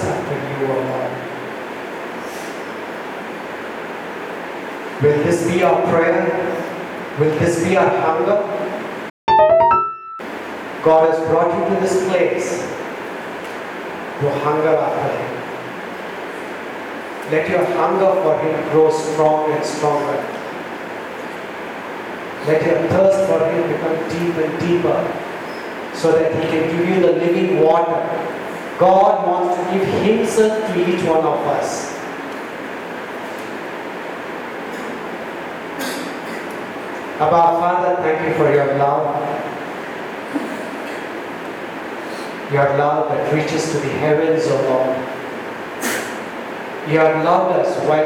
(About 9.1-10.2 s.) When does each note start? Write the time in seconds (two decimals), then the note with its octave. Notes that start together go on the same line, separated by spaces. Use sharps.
9.28 A5
9.39 D#5
9.49 E5
9.60 A#5
9.71 E6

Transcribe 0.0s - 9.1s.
after you, O Lord. Will this be our prayer? Will this be our hunger?